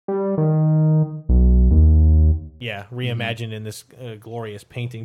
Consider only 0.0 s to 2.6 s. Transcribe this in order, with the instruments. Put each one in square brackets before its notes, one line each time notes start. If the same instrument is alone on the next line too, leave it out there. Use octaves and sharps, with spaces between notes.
[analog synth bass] G3
D#3
B1
D#2